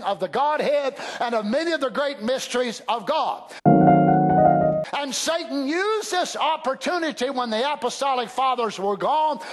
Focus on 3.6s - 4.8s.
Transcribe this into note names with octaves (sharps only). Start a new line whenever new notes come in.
D#3 F#3 A3 C4 F5
F#5
F5
F#5
F#5
D#5
F5
D#5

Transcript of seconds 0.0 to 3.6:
of the Godhead and of many of the great mysteries of God.